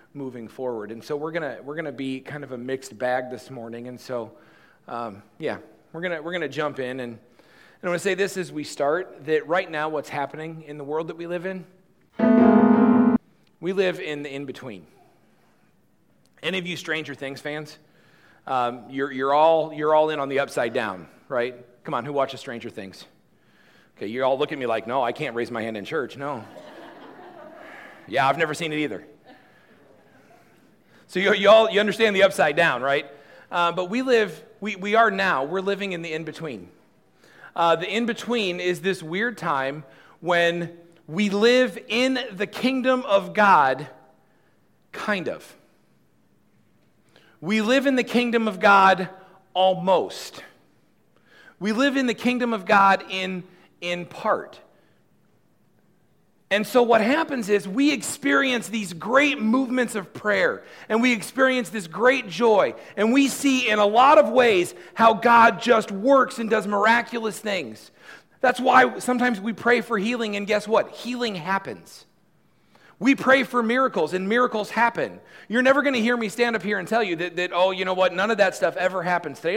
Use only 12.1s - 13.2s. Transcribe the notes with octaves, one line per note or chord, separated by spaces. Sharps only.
A3 B3
G#3 A#3
A3 B3
A#3 C4
A3 B3